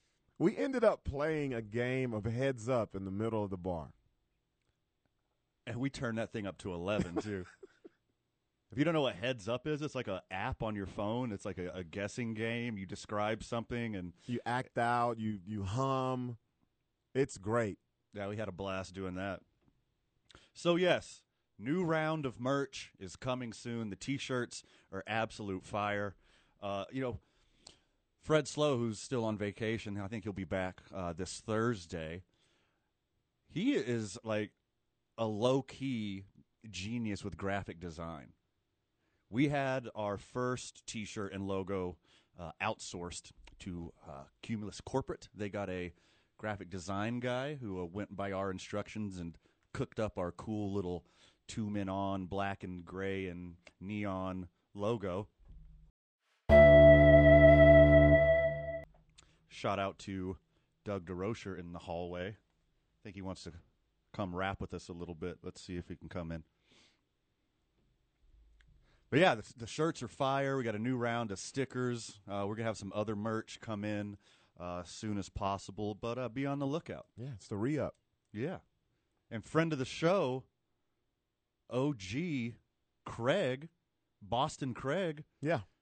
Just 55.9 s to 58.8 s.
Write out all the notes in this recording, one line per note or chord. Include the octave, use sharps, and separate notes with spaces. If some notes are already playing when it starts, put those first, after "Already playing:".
D2 E5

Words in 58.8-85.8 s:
Shout out to Doug DeRocher in the hallway. I think he wants to come rap with us a little bit. Let's see if he can come in. But yeah, the, the shirts are fire. We got a new round of stickers. Uh, we're gonna have some other merch come in uh, as soon as possible. But uh, be on the lookout. Yeah, it's the re up. Yeah, and friend of the show, OG Craig, Boston Craig. Yeah,